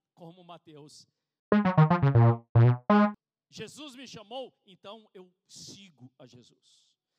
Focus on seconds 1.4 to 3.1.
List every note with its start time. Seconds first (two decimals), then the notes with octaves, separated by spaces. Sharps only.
1.52 G#3
1.65 F#3
1.77 D#3
1.90 F3
2.02 C#3
2.15 A#2
2.55 A#2
2.65 B2
2.90 G#3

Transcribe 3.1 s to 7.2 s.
Jesus me chamou, então eu sigo a Jesus.